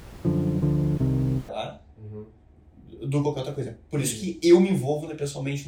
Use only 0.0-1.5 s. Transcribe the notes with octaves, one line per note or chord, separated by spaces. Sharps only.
F#2 D3 F3
D2 D3 F3
C2 C3 D#3